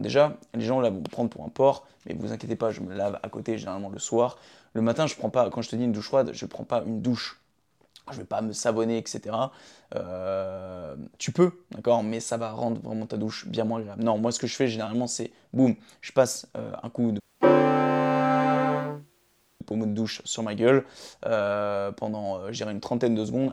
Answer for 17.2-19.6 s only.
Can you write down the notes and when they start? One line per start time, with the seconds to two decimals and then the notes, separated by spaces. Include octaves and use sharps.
17.43 D3 C4 F4 G#4 C#5